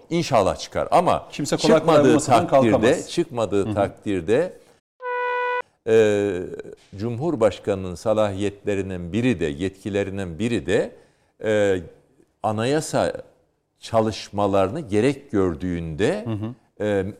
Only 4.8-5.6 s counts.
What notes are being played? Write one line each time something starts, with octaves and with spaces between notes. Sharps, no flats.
B4